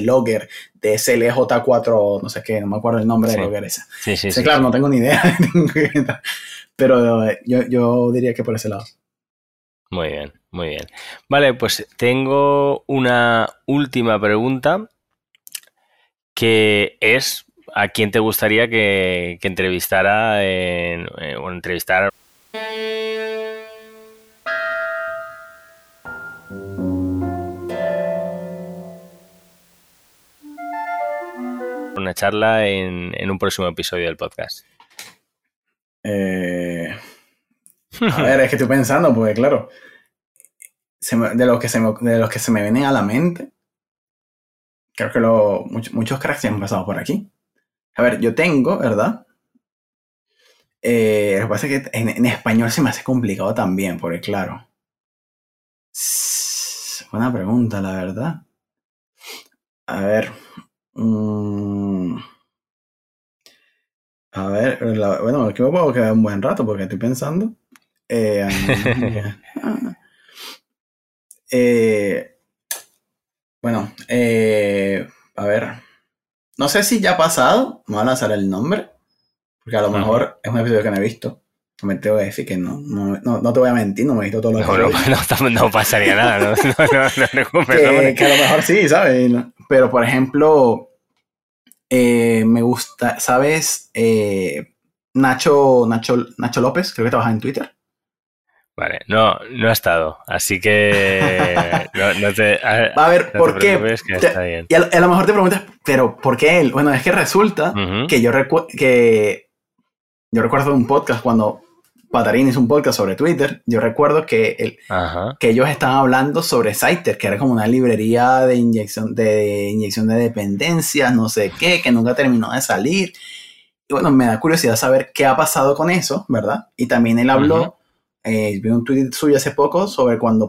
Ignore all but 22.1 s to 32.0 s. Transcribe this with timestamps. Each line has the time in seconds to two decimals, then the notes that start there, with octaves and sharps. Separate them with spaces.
22.54 A3
24.46 E5 D#6 F6 G6 G#6 A#6
26.05 F6
26.50 G2
26.78 F#2
27.21 F4
27.69 F#2 F3 F4 D5 E5
30.43 D4
30.57 F5
30.73 A5
30.86 F5
31.00 D5
31.22 F4
31.37 B3
31.60 B4
31.75 D4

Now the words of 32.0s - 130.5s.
una charla en, un próximo episodio del podcast? Eh, a ver, es que estoy pensando, porque claro, de, los que se me, de los que se me vienen a la mente, creo que lo, muchos, cracks han pasado por aquí. A ver, yo tengo, ¿verdad? Eh, lo que pasa es que en, en español se me hace complicado también, porque claro buena pregunta, la verdad. A ver. Mm, a ver, bueno, aquí me puedo quedar un buen rato porque estoy pensando. Eh, eh, bueno, eh, a ver. No sé si ya ha pasado, me voy a lanzar el nombre, porque a lo mejor es un episodio que no he visto me tengo que decir que no, no, no, te voy a mentir, no me he visto todo lo que no, pasaría nada, no, no, que, que, a lo mejor sí, ¿sabes? Pero, por ejemplo, eh, me gusta, ¿sabes? Eh, Nacho, Nacho, Nacho López, creo que trabaja en Twitter. Vale, no, no ha estado, así que no, te... A, a ver, ¿por qué? y a, lo mejor te preguntas, pero ¿por qué él? Bueno, es que resulta que yo recuerdo que yo recuerdo un podcast cuando Patarín hizo un podcast sobre Twitter, yo recuerdo que, el, que ellos estaban hablando sobre Scyther, que era como una librería de inyección, de inyección de dependencias, no sé qué, que nunca terminó de salir. Y bueno, me da curiosidad saber qué ha pasado con eso, ¿verdad? Y también él habló, eh, vi un tweet suyo hace poco sobre cuando